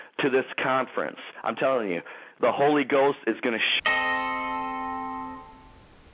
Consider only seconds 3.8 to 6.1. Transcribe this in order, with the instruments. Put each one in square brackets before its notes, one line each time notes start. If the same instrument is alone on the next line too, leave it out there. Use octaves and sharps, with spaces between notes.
[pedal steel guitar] C4 A4 D#5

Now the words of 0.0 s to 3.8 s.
to this conference. I'm telling you, the Holy Ghost is going to